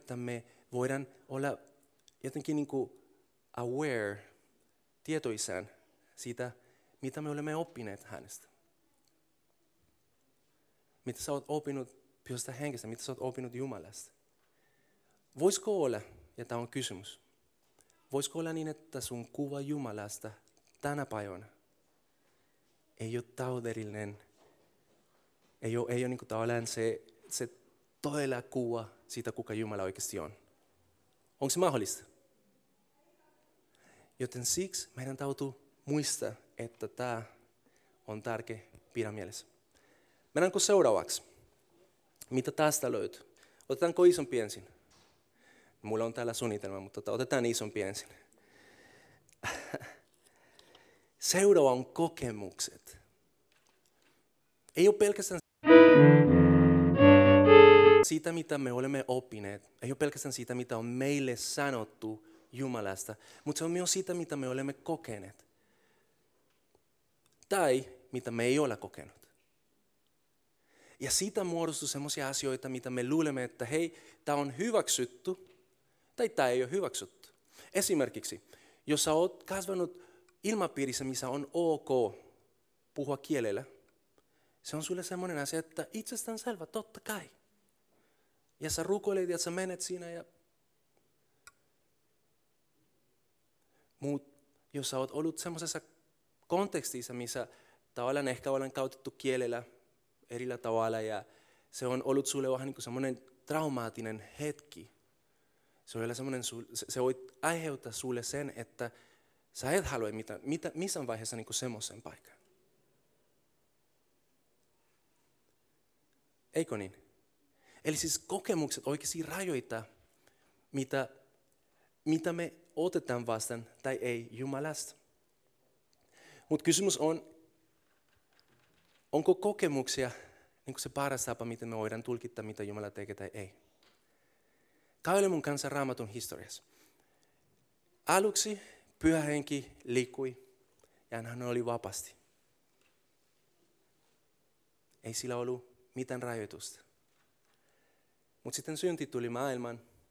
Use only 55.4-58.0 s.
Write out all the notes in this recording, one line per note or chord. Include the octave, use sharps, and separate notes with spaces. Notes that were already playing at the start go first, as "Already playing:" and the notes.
D#4 E4 B4
D3 E3
F2 D#3
G2 D4 C#5
G#4 A4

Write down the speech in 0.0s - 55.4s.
että me voidaan olla jotenkin niin kuin aware, tietoisään siitä, mitä me olemme oppineet hänestä mitä sä oot opinut pyhästä henkestä, mitä sä oot opinut Jumalasta. Voisiko olla, ja tämä on kysymys, voisiko olla niin, että sun kuva Jumalasta tänä päivänä ei ole täydellinen, ei ole, ei ole niin kuin se, se todella kuva siitä, kuka Jumala oikeasti on. Onko se mahdollista? Joten siksi meidän täytyy muistaa, että tämä on tärkeä pidä mielessä. Mennäänkö seuraavaksi? Mitä tästä löytyy? Otetaanko isompi ensin? Mulla on täällä suunnitelma, mutta tota, otetaan isompi ensin. Seuraava on kokemukset. Ei ole pelkästään